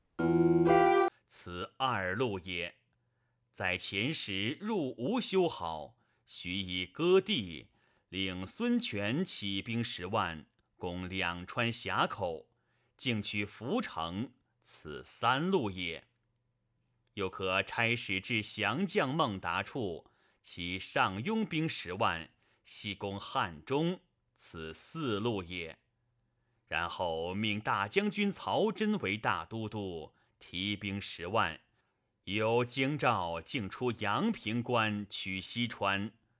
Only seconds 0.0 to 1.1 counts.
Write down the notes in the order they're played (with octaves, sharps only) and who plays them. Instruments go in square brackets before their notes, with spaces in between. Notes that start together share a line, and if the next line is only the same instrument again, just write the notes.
[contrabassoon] E2 [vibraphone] F4
[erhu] G4 [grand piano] B4 F5